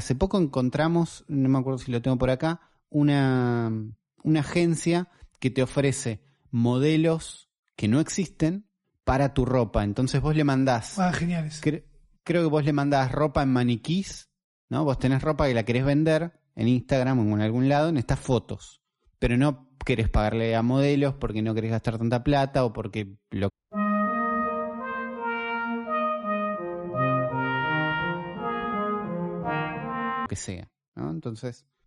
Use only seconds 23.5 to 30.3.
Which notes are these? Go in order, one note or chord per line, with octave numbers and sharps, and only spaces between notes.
G#3 D#5
A#3
A#3
C5
A#3 A#4
D#5
G#3 D#5
F3
C3 D#5
C3 A#4
D#3
F3
A#3 G#4
G#3
F3
D#3 A#3
A#3 C4